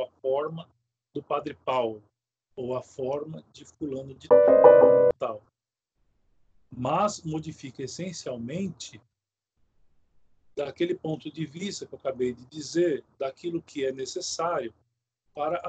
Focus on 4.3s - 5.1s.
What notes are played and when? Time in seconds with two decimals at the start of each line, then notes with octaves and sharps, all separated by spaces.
4.31 B4 D5
4.48 C5 D#5
4.64 B4 D5
4.81 B4 D5